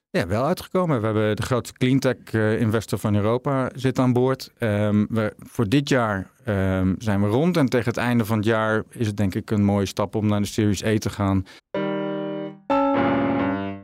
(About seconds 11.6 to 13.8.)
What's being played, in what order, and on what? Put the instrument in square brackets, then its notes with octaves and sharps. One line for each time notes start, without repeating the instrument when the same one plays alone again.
[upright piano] D#3 G3
[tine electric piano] C#4 [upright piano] A5 E6
[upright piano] D2 G2 A#2
G2